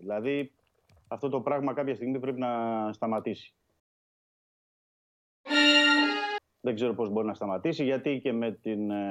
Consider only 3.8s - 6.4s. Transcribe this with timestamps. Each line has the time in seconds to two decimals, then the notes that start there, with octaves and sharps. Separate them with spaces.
5.49 D4 F6 A#6
6.01 G#4